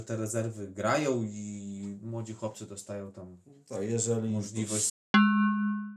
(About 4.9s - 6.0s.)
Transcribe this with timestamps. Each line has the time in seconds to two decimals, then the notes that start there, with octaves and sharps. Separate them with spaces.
5.14 G#3